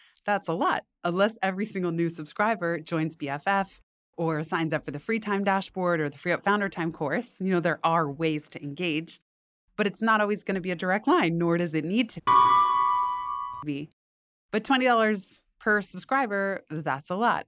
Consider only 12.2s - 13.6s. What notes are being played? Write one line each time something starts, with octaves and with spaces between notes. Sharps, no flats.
B5 C#6 D6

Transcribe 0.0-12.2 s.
That's a lot, unless every single new subscriber joins BFF or signs up for the free time dashboard or the free up founder time course. You know, there are ways to engage, but it's not always going to be a direct line, nor does it need to